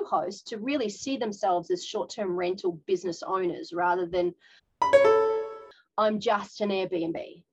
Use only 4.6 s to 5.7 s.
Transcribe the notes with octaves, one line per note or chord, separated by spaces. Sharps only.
B5
C#5
A4